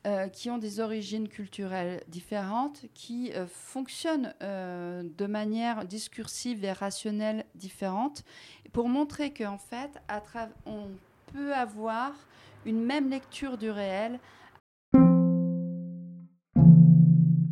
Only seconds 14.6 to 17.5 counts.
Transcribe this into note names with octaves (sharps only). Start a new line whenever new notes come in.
F3 C4
C#3 E3 F3 A#3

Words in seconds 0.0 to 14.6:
qui ont des origines culturelles différentes, qui fonctionnent de manière discursive et rationnelle différente, pour montrer qu'en fait, à on peut avoir une même lecture du réel